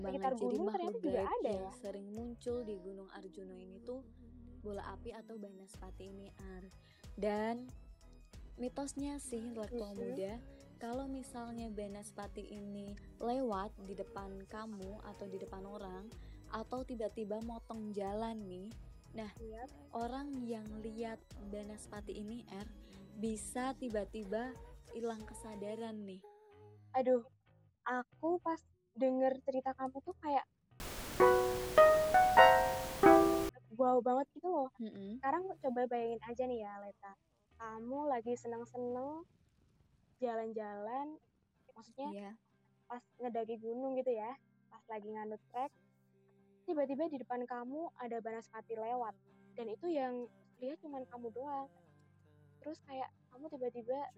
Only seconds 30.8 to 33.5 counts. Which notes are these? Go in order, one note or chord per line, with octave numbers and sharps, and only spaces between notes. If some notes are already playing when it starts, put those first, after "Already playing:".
F#4 B4 B5
D#5
F#5
C5 E5 F#5 A5 A#5
E4 G4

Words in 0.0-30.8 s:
sekitar Jadi gunung makhluk ternyata juga ada yang ya? sering muncul di Gunung Arjuna ini tuh bola api atau Banaspati ini Ar. Dan mitosnya sih intelektual muda kalau misalnya Banaspati ini lewat di depan kamu atau di depan orang atau tiba-tiba motong jalan nih ya, orang yang lihat Banaspati ini R bisa tiba-tiba hilang kesadaran nih aduh, aku pas denger cerita kamu tuh kayak